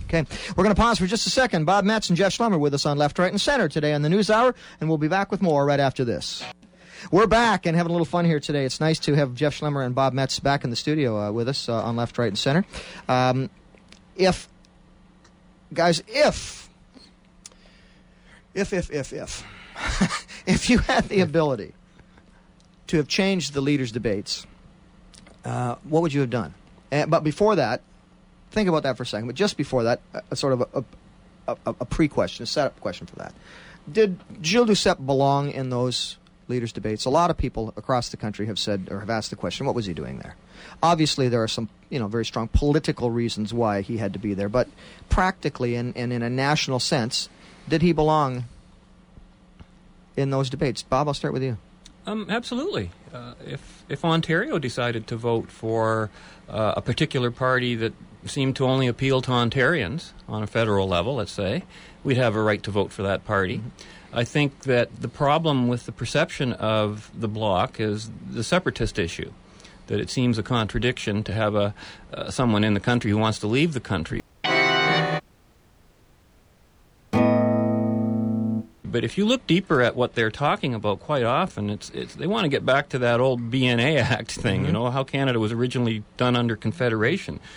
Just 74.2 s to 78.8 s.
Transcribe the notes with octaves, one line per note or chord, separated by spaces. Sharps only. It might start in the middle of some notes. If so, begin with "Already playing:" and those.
C3 D#3 F3 C4 E4 F#4 G4 F#5
D#3 E3 F#4 D5
A2 B3 D#5